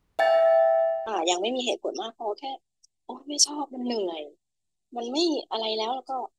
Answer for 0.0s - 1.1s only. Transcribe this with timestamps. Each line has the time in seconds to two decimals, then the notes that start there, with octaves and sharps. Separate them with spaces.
0.19 E5 G5 A6